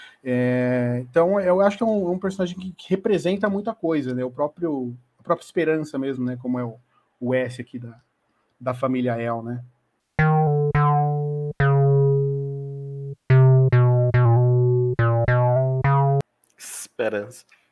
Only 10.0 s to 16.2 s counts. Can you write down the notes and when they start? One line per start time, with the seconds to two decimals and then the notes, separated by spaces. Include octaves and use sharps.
10.19 D#3
10.47 D3
10.75 D3
11.60 C#3
13.30 C3
13.72 B2
14.14 B2
14.25 A#2
14.36 B2
14.99 A#2
15.28 B2
15.56 C3
15.84 C#3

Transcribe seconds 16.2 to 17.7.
Esperança.